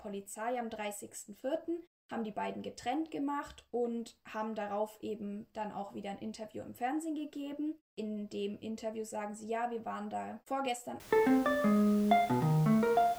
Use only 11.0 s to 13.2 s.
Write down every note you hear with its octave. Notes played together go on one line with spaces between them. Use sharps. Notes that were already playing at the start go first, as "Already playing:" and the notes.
A4
C4
D5
G#3
F5
B2
D#3
A3
A#4
F5